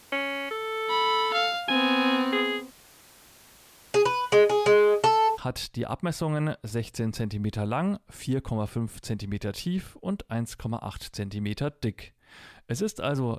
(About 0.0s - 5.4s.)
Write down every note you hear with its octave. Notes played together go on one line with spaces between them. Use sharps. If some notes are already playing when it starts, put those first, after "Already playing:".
C#4
A4
B5
F5
B3 C4 G#5
G#4
G#4
B4
G#3
G#4
G#3
A4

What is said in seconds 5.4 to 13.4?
hat die Abmessungen 16 cm lang, 4,5 cm tief und 1,8 cm dick. Es ist also